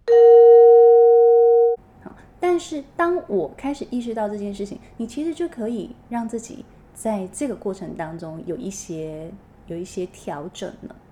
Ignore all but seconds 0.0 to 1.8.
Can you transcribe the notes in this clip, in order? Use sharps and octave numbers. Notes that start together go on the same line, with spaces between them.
A#4 F#5